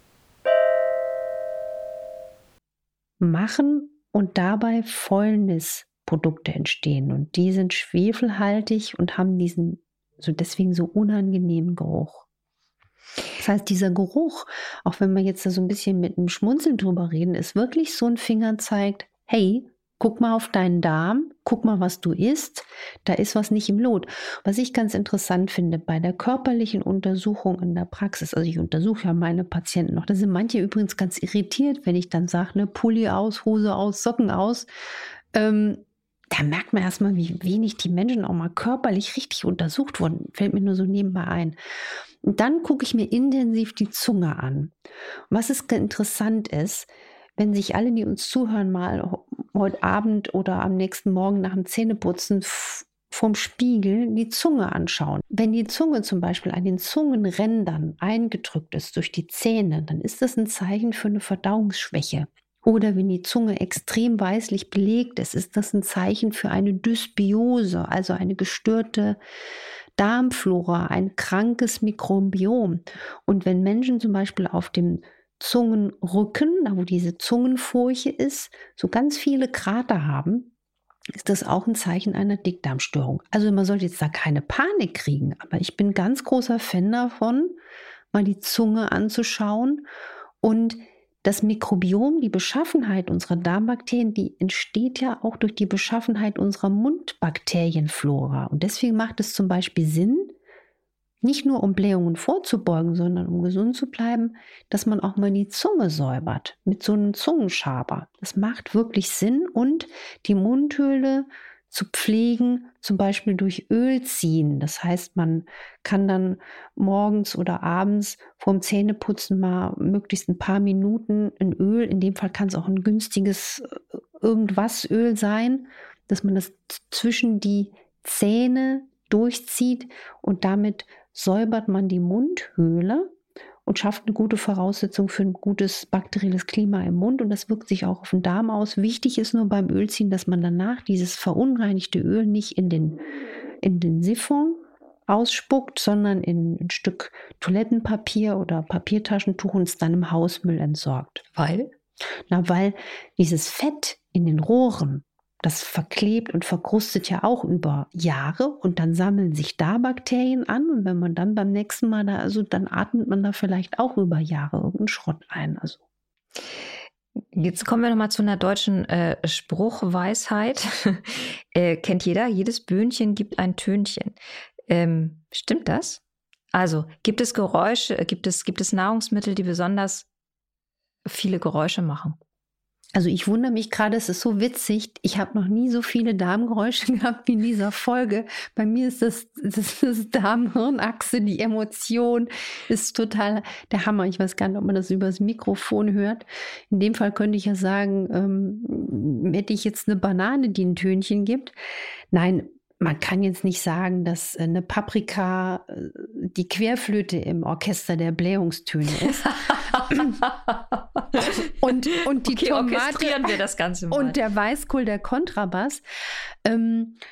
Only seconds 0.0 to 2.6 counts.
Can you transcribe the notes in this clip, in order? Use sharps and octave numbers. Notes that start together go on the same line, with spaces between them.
C5 D#5 E5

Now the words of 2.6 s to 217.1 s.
machen und dabei Fäulnisprodukte entstehen. Und die sind schwefelhaltig und haben diesen so deswegen so unangenehmen Geruch. Das heißt, dieser Geruch, auch wenn wir jetzt da so ein bisschen mit einem Schmunzeln drüber reden, ist wirklich so ein Finger zeigt, hey, Guck mal auf deinen Darm, guck mal, was du isst. Da ist was nicht im Lot. Was ich ganz interessant finde bei der körperlichen Untersuchung in der Praxis, also ich untersuche ja meine Patienten noch, da sind manche übrigens ganz irritiert, wenn ich dann sage, ne, Pulli aus, Hose aus, Socken aus. Ähm, da merkt man erstmal, wie wenig die Menschen auch mal körperlich richtig untersucht wurden. Fällt mir nur so nebenbei ein. Und dann gucke ich mir intensiv die Zunge an. Was ist interessant ist, wenn sich alle, die uns zuhören, mal heute Abend oder am nächsten Morgen nach dem Zähneputzen vom Spiegel die Zunge anschauen. Wenn die Zunge zum Beispiel an den Zungenrändern eingedrückt ist durch die Zähne, dann ist das ein Zeichen für eine Verdauungsschwäche. Oder wenn die Zunge extrem weißlich belegt ist, ist das ein Zeichen für eine Dysbiose, also eine gestörte Darmflora, ein krankes Mikrobiom. Und wenn Menschen zum Beispiel auf dem Zungenrücken, da wo diese Zungenfurche ist, so ganz viele Krater haben, ist das auch ein Zeichen einer Dickdarmstörung. Also man sollte jetzt da keine Panik kriegen, aber ich bin ganz großer Fan davon, mal die Zunge anzuschauen und das Mikrobiom, die Beschaffenheit unserer Darmbakterien, die entsteht ja auch durch die Beschaffenheit unserer Mundbakterienflora. Und deswegen macht es zum Beispiel Sinn, nicht nur um Blähungen vorzubeugen, sondern um gesund zu bleiben, dass man auch mal die Zunge säubert mit so einem Zungenschaber. Das macht wirklich Sinn und die Mundhöhle zu pflegen, zum Beispiel durch Öl ziehen. Das heißt, man kann dann morgens oder abends vorm Zähneputzen mal möglichst ein paar Minuten ein Öl, in dem Fall kann es auch ein günstiges äh, irgendwas Öl sein, dass man das zwischen die Zähne durchzieht und damit säubert man die Mundhöhle und schafft eine gute Voraussetzung für ein gutes bakterielles Klima im Mund und das wirkt sich auch auf den Darm aus. Wichtig ist nur beim Ölziehen, dass man danach dieses verunreinigte Öl nicht in den, in den Siphon ausspuckt, sondern in ein Stück Toilettenpapier oder Papiertaschentuch und es dann im Hausmüll entsorgt. Weil? Na, weil dieses Fett in den Rohren das verklebt und verkrustet ja auch über Jahre und dann sammeln sich da Bakterien an und wenn man dann beim nächsten Mal da, also dann atmet man da vielleicht auch über Jahre irgendeinen Schrott ein. Also. Jetzt kommen wir nochmal zu einer deutschen äh, Spruchweisheit. äh, kennt jeder, jedes Böhnchen gibt ein Tönchen. Ähm, stimmt das? Also gibt es Geräusche, gibt es, gibt es Nahrungsmittel, die besonders viele Geräusche machen? Also ich wundere mich gerade, es ist so witzig. Ich habe noch nie so viele Darmgeräusche gehabt wie in dieser Folge. Bei mir ist das, das, das Darm-Hirnachse, die Emotion ist total der Hammer. Ich weiß gar nicht, ob man das übers Mikrofon hört. In dem Fall könnte ich ja sagen, ähm, hätte ich jetzt eine Banane, die ein Tönchen gibt. Nein, man kann jetzt nicht sagen, dass eine Paprika äh, die Querflöte im Orchester der Blähungstöne ist. und, und die okay, Tomate wir das Ganze mal. und der Weißkohl der Kontrabass. Ähm,